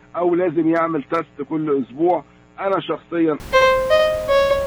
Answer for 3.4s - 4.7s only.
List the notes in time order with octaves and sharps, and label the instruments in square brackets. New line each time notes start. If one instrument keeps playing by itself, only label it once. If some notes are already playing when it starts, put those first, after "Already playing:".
[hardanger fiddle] C5
D#5
C#5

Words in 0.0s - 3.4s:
أو لازم يعمل test كل أسبوع. أنا شخصيا